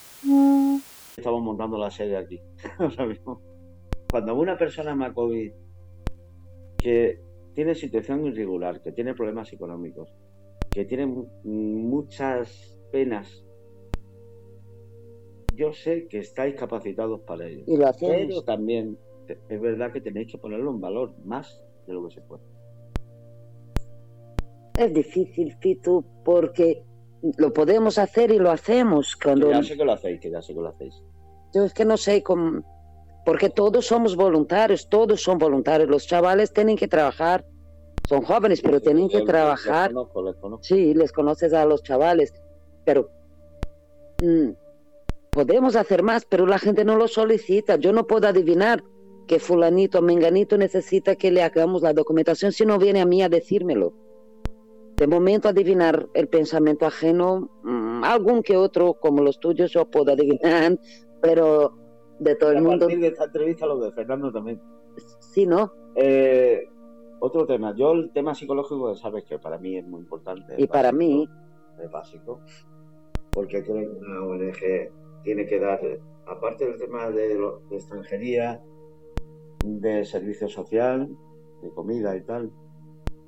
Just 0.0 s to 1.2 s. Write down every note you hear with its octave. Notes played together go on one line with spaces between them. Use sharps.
C#4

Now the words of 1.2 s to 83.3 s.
estamos montando la serie aquí. cuando una persona a Macovi que tiene situación irregular, que tiene problemas económicos, que tiene muchas penas yo sé que estáis capacitados para ello. Y lo hacemos. Pero también es verdad que tenéis que ponerlo en valor más de lo que se puede. Es difícil, Fito, porque lo podemos hacer y lo hacemos. Cuando... ya sé que lo hacéis, que ya sé que lo hacéis. Yo es que no sé cómo... Porque todos somos voluntarios, todos son voluntarios. Los chavales tienen que trabajar. Son jóvenes, pero tienen que trabajar. Sí, les conoces a los chavales. Pero mm, podemos hacer más, pero la gente no lo solicita. Yo no puedo adivinar que fulanito o menganito necesita que le hagamos la documentación si no viene a mí a decírmelo. De momento adivinar el pensamiento ajeno, mm, algún que otro como los tuyos yo puedo adivinar, pero de todo el mundo... de esta entrevista lo de Fernando también. Sí, ¿no? Eh, otro tema, yo el tema psicológico sabes que para mí es muy importante. Y para mí... Es básico, porque creo que una ONG tiene que dar, aparte del tema de, extranjería, de servicio social, de comida y tal,